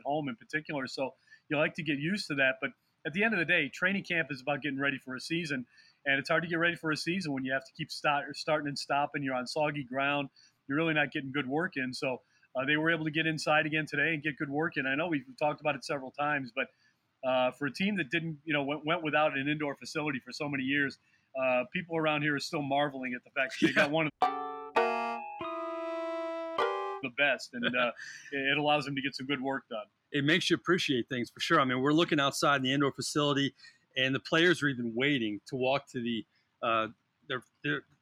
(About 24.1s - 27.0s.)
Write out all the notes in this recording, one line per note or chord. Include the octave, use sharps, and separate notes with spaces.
C#3 G4 A4 F#5 D6
A#3 F#4 A#4 E5 G#5 A5
E4 F4 D#6
G4 A#4 B4 D5 G#5 C6